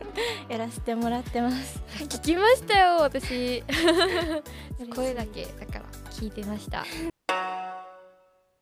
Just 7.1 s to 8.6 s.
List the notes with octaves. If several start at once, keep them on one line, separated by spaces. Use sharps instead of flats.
F#3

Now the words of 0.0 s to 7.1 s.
やらせてもらってます。聞きましたよ私。声だけだから聞いてました。